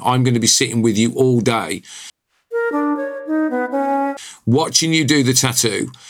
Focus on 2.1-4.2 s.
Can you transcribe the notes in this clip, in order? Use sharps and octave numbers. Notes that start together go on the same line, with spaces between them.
A#4
D4
C#5
D#4
B3
C#4